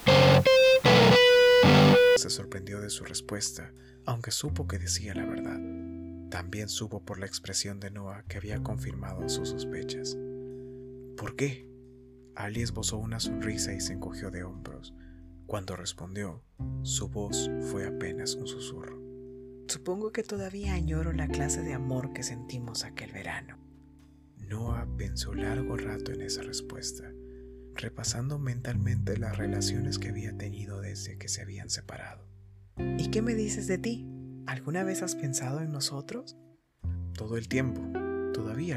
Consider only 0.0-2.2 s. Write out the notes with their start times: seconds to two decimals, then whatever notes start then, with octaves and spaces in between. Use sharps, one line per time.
0.08 F#2 C#3 C5
0.47 C5
0.85 E2 B2 F#3 A3 B4
0.98 A#4
1.11 B4
1.63 F#2 D3 G3 B3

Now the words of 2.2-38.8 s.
se sorprendió de su respuesta, aunque supo que decía la verdad. También supo por la expresión de Noah que había confirmado sus sospechas. ¿Por qué? Ali esbozó una sonrisa y se encogió de hombros. Cuando respondió, su voz fue apenas un susurro. Supongo que todavía añoro la clase de amor que sentimos aquel verano. Noah pensó largo rato en esa respuesta repasando mentalmente las relaciones que había tenido desde que se habían separado. ¿Y qué me dices de ti? ¿Alguna vez has pensado en nosotros? Todo el tiempo. Todavía